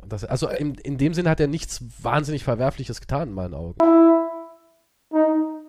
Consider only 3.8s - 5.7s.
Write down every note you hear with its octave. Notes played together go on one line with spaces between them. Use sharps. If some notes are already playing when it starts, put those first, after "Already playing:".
Already playing: E4
D#4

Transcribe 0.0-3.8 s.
Das, also in, in dem Sinne hat er nichts wahnsinnig Verwerfliches getan, in meinen Augen.